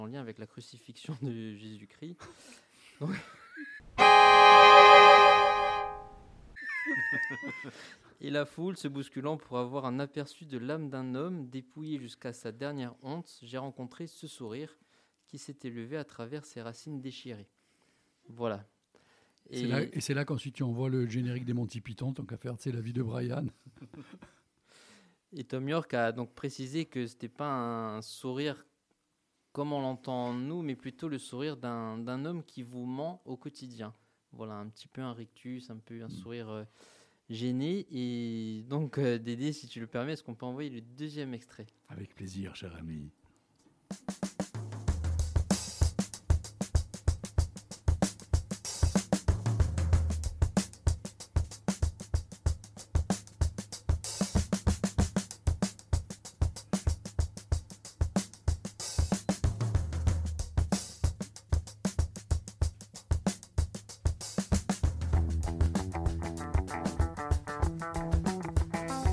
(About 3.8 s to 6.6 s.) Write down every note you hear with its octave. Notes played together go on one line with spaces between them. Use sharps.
G#4 C5 D5 D#5 G5 G#5